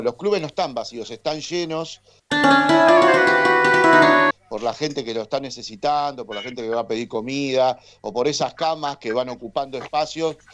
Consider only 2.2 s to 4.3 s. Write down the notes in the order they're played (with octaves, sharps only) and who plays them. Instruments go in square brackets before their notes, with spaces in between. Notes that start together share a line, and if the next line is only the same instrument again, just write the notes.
[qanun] D4 [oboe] A5
[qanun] C#4
[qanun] D4 [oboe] G#5
[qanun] E4
[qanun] F4 [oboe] D5
[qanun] F#4 [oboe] C#5
[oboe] C5
[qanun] F#4 [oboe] B4
[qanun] G4
F#4
G4
F#4
E4
D#4
[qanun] D4 [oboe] C#5